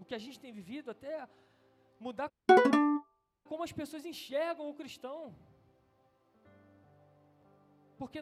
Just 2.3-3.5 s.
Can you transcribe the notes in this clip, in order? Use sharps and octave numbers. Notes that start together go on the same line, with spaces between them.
F#4
B4
C#4
D4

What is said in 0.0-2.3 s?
que a gente tem vivido, até mudar